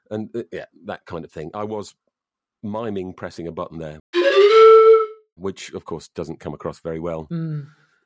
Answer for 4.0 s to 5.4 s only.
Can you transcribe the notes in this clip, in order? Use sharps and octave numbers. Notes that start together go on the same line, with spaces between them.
F4
C#5
G4
G#4
A4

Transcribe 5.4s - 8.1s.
which of course doesn't come across very well Mm.